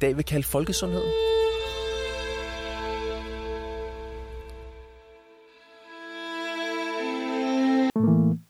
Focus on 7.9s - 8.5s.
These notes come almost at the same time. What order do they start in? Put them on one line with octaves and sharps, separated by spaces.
A3 A2 A#3 E3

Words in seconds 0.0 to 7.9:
dag vil kalde folkesundhed.